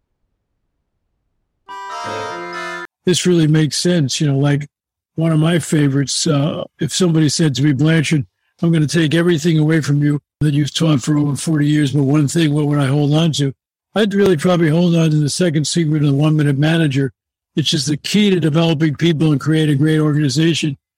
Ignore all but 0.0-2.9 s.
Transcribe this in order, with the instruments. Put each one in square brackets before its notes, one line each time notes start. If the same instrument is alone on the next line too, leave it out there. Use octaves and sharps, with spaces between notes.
[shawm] G4 [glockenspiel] B5
[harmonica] A#3 D#5 A#5 [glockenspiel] E6
[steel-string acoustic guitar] G#2 C#4 A4 [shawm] G#4 [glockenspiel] G6 A#6
[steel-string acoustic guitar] F3 [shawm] F4
[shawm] F4 [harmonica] E5 F#5 D#6 [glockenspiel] A6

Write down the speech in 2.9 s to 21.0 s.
this really makes sense. You know, like one of my favorites, uh, if somebody said to me, Blanchard, I'm going to take everything away from you that you've taught for over 40 years, but one thing, what would I hold on to? I'd really probably hold on to the second secret of the one minute manager. It's just the key to developing people and create a great organization